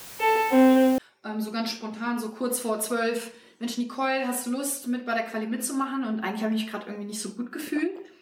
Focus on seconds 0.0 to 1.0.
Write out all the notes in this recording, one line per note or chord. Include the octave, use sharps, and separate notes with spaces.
A4
C4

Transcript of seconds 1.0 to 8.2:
ähm, so ganz spontan, so kurz vor zwölf, Mensch, Nicole, hast du Lust, mit bei der Quali mitzumachen? Und eigentlich habe ich mich gerade irgendwie nicht so gut gefühlt.